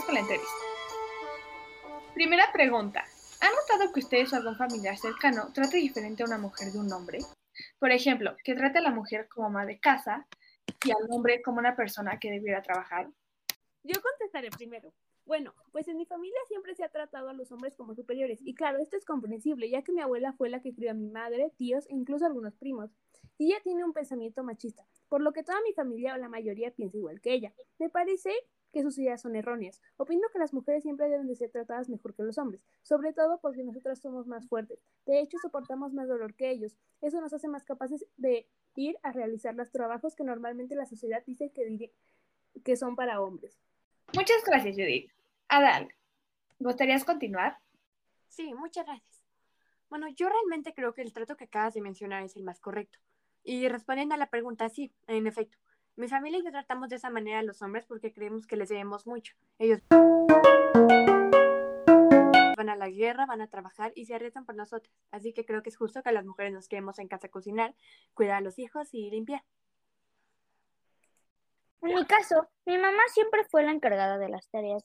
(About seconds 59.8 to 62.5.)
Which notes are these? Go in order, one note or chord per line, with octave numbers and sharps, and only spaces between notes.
E4
D#4
C#5
A#3
F#5
G4
C#5
E4
C#4
F#5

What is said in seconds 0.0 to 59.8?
con la entrevista? Primera pregunta. ¿Han notado que ustedes o algún familiar cercano trate diferente a una mujer de un hombre? Por ejemplo, que trate a la mujer como ama de casa y al hombre como una persona que debiera trabajar. Yo contestaré primero. Bueno, pues en mi familia siempre se ha tratado a los hombres como superiores. Y claro, esto es comprensible, ya que mi abuela fue la que crió a mi madre, tíos e incluso algunos primos. Y ella tiene un pensamiento machista, por lo que toda mi familia o la mayoría piensa igual que ella. Me parece que sus ideas son erróneas. Opino que las mujeres siempre deben de ser tratadas mejor que los hombres, sobre todo porque nosotras somos más fuertes. De hecho, soportamos más dolor que ellos. Eso nos hace más capaces de ir a realizar los trabajos que normalmente la sociedad dice que, que son para hombres. Muchas gracias, Judith. Adal, ¿gustarías continuar? Sí, muchas gracias. Bueno, yo realmente creo que el trato que acabas de mencionar es el más correcto. Y respondiendo a la pregunta, sí, en efecto. Mi familia y yo tratamos de esa manera a los hombres porque creemos que les debemos mucho. Ellos